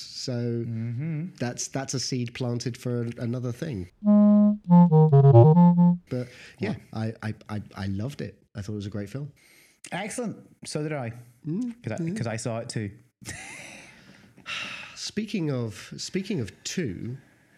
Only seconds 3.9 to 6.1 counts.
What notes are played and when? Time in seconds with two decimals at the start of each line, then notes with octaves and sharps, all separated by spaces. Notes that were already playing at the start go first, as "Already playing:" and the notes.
4.04 G#3
4.68 F3
4.90 D#3
5.12 C#3
5.22 C#3
5.33 A#2
5.43 D#3
5.55 F3
5.76 F3